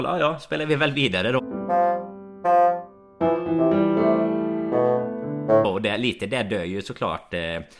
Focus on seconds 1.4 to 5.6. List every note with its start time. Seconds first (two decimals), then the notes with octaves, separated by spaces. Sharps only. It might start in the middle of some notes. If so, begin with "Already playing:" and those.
Already playing: A3 B3 C4
1.51 G3
1.69 F3
2.45 F3
3.21 E3 F3
3.46 E3
3.58 C3
3.71 G3
3.96 C3 A3
4.72 B2 A3
4.97 B3
5.22 D3
5.48 A2